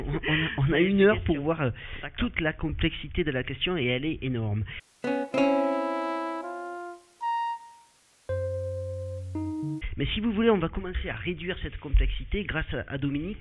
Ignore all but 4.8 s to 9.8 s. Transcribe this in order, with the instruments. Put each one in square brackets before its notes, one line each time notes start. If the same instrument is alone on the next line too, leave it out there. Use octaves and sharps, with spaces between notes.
[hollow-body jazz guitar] B3 C#4
[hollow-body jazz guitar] C4 C#4 [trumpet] E4
[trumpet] F4
A#5
[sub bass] F#2 [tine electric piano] C5
[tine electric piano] D#4
[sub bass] D3